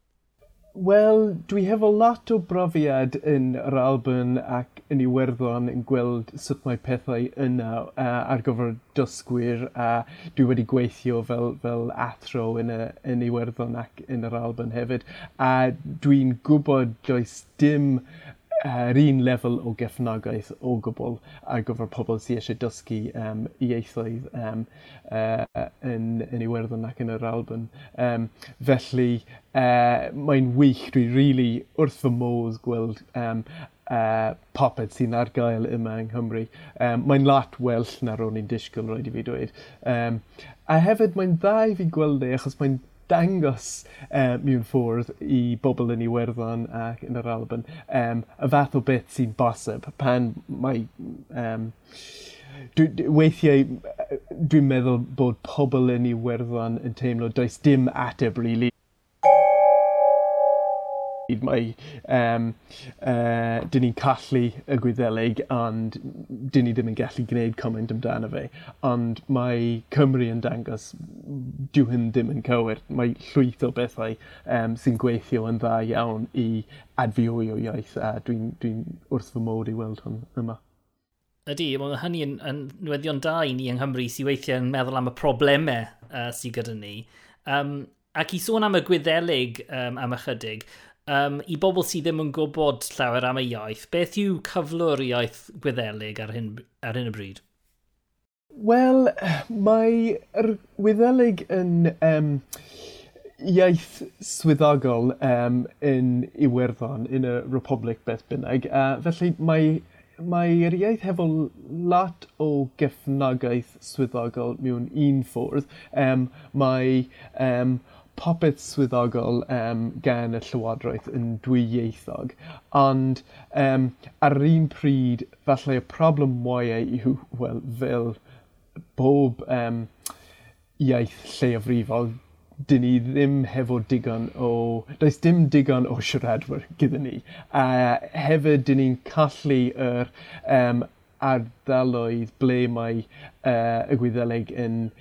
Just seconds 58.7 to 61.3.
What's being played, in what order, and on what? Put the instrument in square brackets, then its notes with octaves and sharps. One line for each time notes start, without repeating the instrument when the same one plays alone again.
[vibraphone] C#5 D5 G5 G#5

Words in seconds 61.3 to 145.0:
Really. Mae, um, uh, dyn ni'n callu y Gwyddelig, ond dyn ni ddim yn gallu gwneud comment amdano fe. Ond mae Cymru yn dangos dyw hyn ddim yn cywir. Mae llwyth o bethau um, sy'n gweithio yn dda iawn i adfioio iaith, a dwi'n dwi, wrth fy modd i weld hwn yma. Ydy, mae hynny yn, yn newyddion da i ni yng Nghymru sy'n weithio yn meddwl am y problemau uh, sydd gyda ni. Um, ac i sôn am y gwyddelig um, am ychydig, um, i bobl sydd ddim yn gwybod llawer am y iaith, beth yw cyflwr iaith gwyddelig ar hyn, ar hyn y bryd? Wel, mae'r gwyddelig yn um, iaith swyddogol um, yn Iwerddon, yn y Republic beth bynnag, uh, felly mae mae'r iaith hefo lot o gefnogaeth swyddogol mewn un ffwrdd. Um, mae um, popeth swyddogol um, gan y Llywodraeth yn dwyieithog, ond um, ar un pryd, falle y problem mwyau yw, wel, fel bob um, iaith lleafrifol, dyn ni ddim hefo digon o... Does dim digon o siaradwyr gyda ni. A hefyd, dyn ni'n colli yr um, ardaloedd ble mae uh, y Gwyddeleg yn